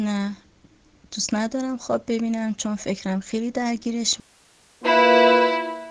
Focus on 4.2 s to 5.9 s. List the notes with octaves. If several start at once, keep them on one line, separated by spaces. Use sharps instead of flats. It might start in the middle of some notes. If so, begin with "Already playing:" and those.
A#3 E4 F4 B4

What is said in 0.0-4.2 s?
نه. دوست ندارم خواب ببینم چون فکرم خیلی درگیرش